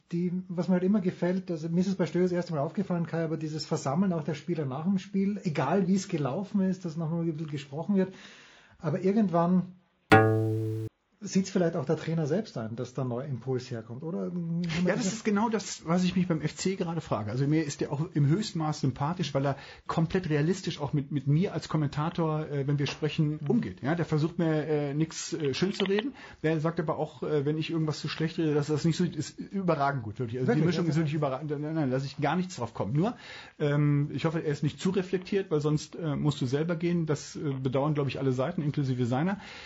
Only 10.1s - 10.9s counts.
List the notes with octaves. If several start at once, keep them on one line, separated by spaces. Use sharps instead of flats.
A2